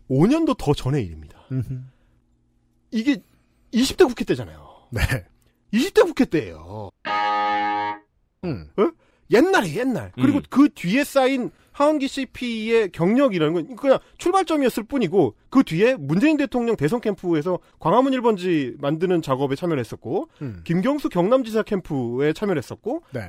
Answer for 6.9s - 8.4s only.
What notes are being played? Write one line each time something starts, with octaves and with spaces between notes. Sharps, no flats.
D#4 G#4